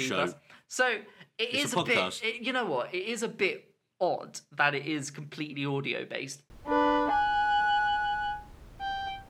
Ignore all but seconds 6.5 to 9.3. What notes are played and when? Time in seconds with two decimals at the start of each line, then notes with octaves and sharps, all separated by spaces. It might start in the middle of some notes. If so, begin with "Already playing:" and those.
6.67 D4 B4
7.11 G#5 F#6
8.81 G5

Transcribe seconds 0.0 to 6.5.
show. So it It's is a a, bit. It, you know what? It is a bit odd that it is completely audio-based.